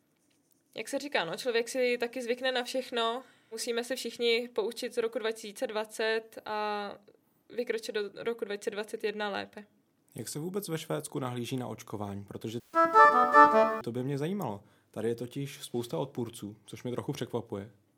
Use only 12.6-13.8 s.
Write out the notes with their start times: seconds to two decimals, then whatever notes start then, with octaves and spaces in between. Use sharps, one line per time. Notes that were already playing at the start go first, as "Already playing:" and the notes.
12.75 E4
12.94 A4 D5
13.13 B3
13.33 D4 A4 D5
13.53 A3